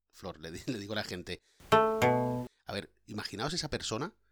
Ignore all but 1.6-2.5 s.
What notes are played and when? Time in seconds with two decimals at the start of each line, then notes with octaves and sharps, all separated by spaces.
1.72 A3
2.02 B2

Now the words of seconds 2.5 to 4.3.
a ver, imaginaos esa persona